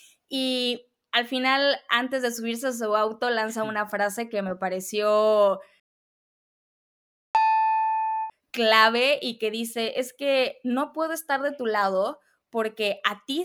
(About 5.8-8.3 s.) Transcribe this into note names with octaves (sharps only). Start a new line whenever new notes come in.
A5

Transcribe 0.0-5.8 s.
Y al final antes de subirse a su auto lanza una frase que me pareció